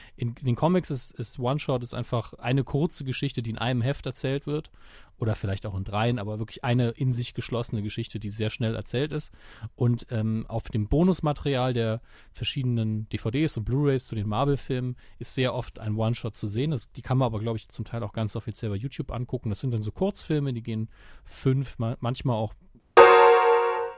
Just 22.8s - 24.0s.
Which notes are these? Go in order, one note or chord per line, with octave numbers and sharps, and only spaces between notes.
F#4 A#4 C5 C#5 A5 D#6